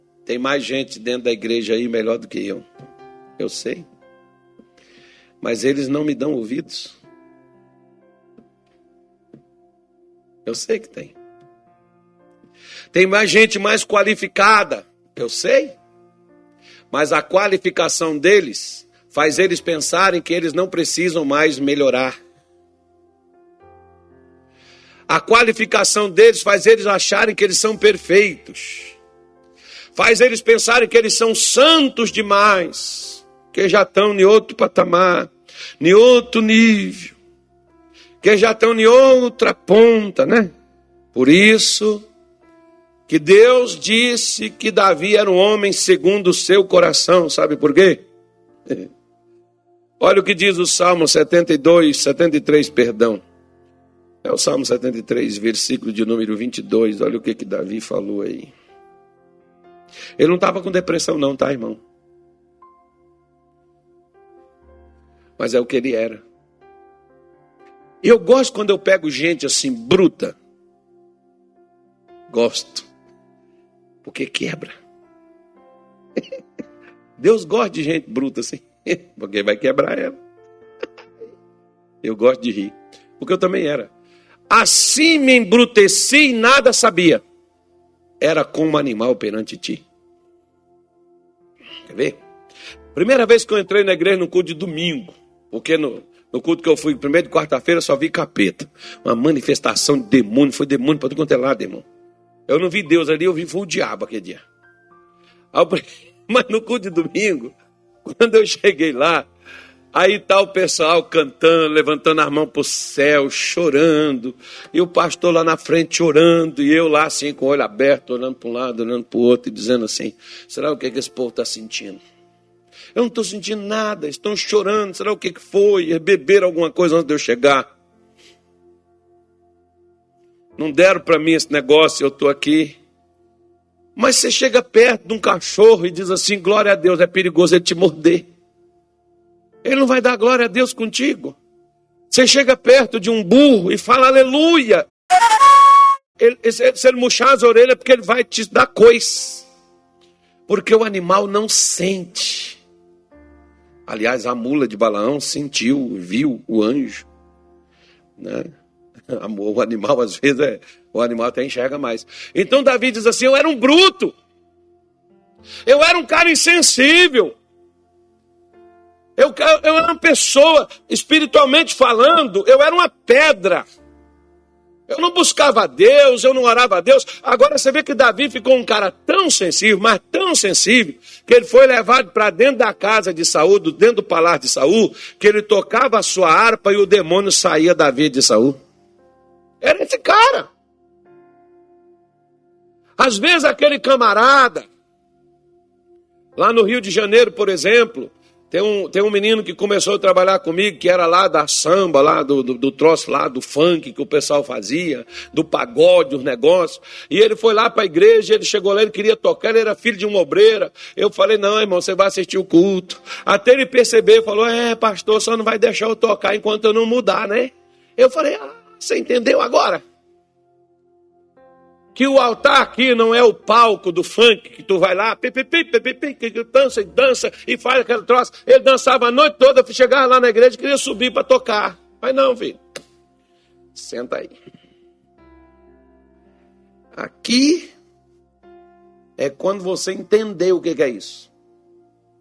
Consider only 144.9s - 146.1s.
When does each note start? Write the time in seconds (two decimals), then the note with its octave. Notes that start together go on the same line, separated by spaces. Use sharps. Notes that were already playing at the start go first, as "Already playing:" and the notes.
145.11 F#5
145.20 A#5
145.30 A5
145.39 C#6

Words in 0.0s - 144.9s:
tem mais gente dentro da igreja aí melhor do que eu. Eu sei. Mas eles não me dão ouvidos. Eu sei que tem. Tem mais gente mais qualificada. Eu sei mas a qualificação deles faz eles pensarem que eles não precisam mais melhorar. A qualificação deles faz eles acharem que eles são perfeitos. Faz eles pensarem que eles são santos demais, que já estão em outro patamar, em outro nível, que já estão em outra ponta, né? Por isso, que Deus disse que Davi era um homem segundo o seu coração, sabe por quê? Olha o que diz o Salmo 72, 73, perdão. É o Salmo 73, versículo de número 22. Olha o que, que Davi falou aí. Ele não estava com depressão, não, tá, irmão? Mas é o que ele era. E eu gosto quando eu pego gente assim, bruta. Gosto porque quebra. Deus gosta de gente bruta assim, porque vai quebrar ela. Eu gosto de rir, porque eu também era. Assim me embruteci e nada sabia. Era como animal perante ti. Quer ver? Primeira vez que eu entrei na igreja no culto de domingo, porque no, no culto que eu fui, primeiro de quarta-feira, só vi capeta. Uma manifestação de demônio, foi demônio para tudo quanto é lado, irmão. Eu não vi Deus ali, eu vi foi o diabo aquele dia. Mas no culto de domingo, quando eu cheguei lá, aí tá o pessoal cantando, levantando as mãos para o céu, chorando, e o pastor lá na frente chorando, e eu lá assim com o olho aberto, olhando para um lado, olhando para o outro, e dizendo assim: será o que, que esse povo está sentindo? Eu não estou sentindo nada, estão chorando, será o que, que foi? Beberam alguma coisa antes de eu chegar? Não deram para mim esse negócio, eu estou aqui. Mas você chega perto de um cachorro e diz assim: glória a Deus, é perigoso ele te morder. Ele não vai dar glória a Deus contigo. Você chega perto de um burro e fala aleluia.